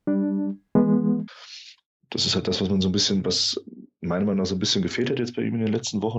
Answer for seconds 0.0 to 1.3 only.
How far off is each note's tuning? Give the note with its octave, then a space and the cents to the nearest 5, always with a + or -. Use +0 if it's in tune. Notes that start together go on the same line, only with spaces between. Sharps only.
G3 +0 D4 +0
E3 +20 G#3 +0 B3 -20